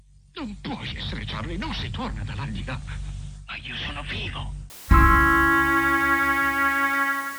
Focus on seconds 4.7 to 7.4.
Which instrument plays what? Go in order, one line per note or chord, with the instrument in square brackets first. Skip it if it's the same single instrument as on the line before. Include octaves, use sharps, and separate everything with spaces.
[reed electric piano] C#2 C6 E6 [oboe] C#4 [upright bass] E4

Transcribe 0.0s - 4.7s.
non puoi essere Charlie, non si torna dall'aldilà. Ma io sono vivo,